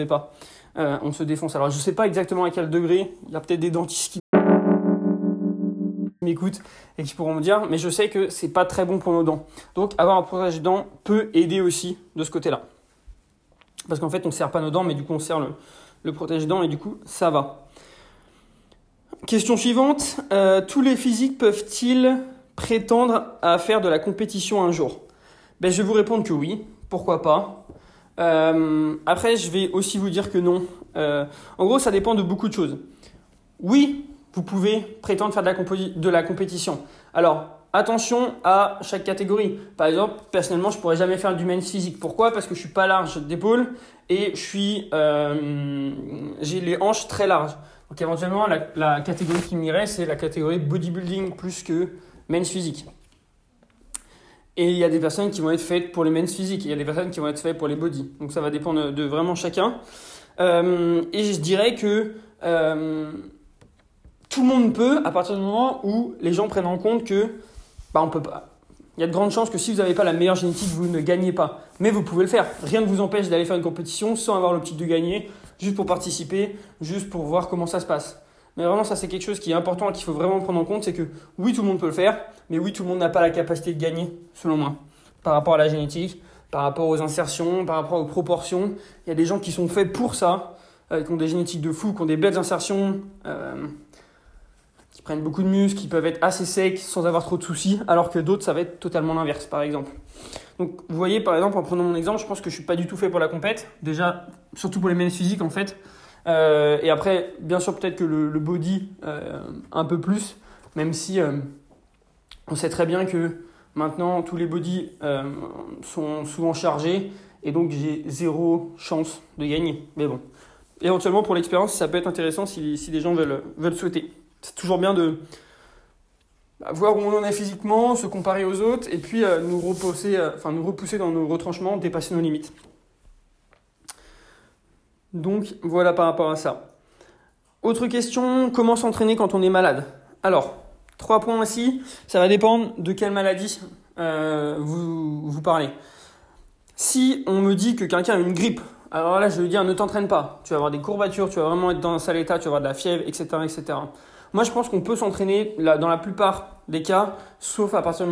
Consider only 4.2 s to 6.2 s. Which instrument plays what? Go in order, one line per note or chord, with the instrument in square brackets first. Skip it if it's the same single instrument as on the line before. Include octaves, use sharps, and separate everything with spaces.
[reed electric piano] F#3 G#3 D4